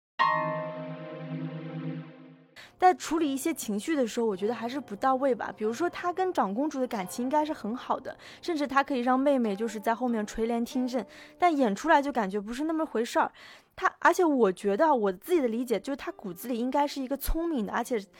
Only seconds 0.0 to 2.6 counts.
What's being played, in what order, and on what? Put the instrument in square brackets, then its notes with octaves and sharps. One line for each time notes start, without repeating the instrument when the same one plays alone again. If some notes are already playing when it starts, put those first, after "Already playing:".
[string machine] D#3 E3 C4 [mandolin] D#5 A5 C6 [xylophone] A#5 C#6